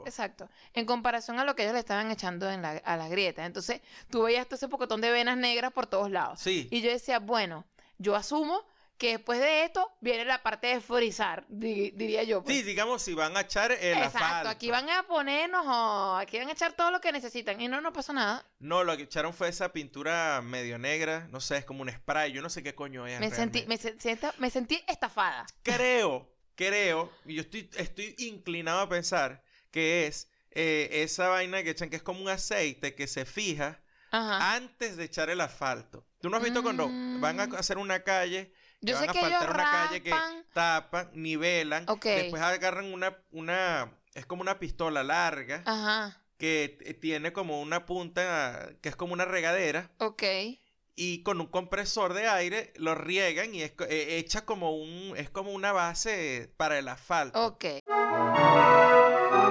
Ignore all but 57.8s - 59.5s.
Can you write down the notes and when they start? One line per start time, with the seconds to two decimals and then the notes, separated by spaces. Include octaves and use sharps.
57.89 A#3 G#4
58.10 A#2 E4
58.34 E2 D3 E3 D4 A#5 C#6
58.55 B3 B4 E5
59.14 F#4
59.31 B2 G#3 C4 G4 D#6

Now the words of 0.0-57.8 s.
exacto, en comparación a lo que ellos le estaban echando en la, a las grietas. Entonces, tú veías todo ese pocotón de venas negras por todos lados. Sí. Y yo decía, bueno, yo asumo que después de esto viene la parte de frizar, di- diría yo. pues. Sí, digamos, si van a echar el Exacto, asfalto. aquí van a ponernos, oh, aquí van a echar todo lo que necesitan y no, no pasa nada. No, lo que echaron fue esa pintura medio negra, no sé, es como un spray, yo no sé qué coño es. Me sentí, me, se- me sentí estafada. Creo, creo, y yo estoy, estoy inclinado a pensar que es eh, esa vaina que echan, que es como un aceite que se fija Ajá. antes de echar el asfalto. ¿Tú no has visto cuando Mm. van a hacer una calle? Yo van sé a que ellos una calle que tapan, nivelan, Ok. después agarran una, una, es como una pistola larga Ajá. que tiene como una punta que es como una regadera Ok. Y con un compresor de aire lo riegan y es eh, echa como un, es como una base para el asfalto, Ok.